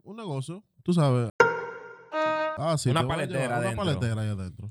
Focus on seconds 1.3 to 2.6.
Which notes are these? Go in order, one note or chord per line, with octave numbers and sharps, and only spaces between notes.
A#4
D#4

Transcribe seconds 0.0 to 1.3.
Un negocio. Tú sabes.